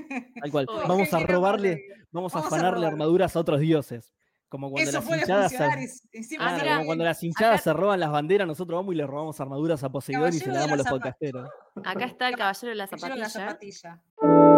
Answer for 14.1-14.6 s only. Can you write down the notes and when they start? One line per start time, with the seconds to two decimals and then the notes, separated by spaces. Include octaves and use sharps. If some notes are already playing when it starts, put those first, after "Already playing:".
14.21 E2 E3 D4 A4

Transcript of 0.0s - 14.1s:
Tal cual. Obvio. Vamos a robarle, vamos a Vamos afanarle armaduras a otros dioses. Como cuando Eso las puede hinchadas y- y Ah, mira, como cuando las hinchadas acá- se roban las banderas, nosotros vamos y le robamos armaduras a Poseidón y se las de damos a los podcasteros. Acá está el caballero de la zapatilla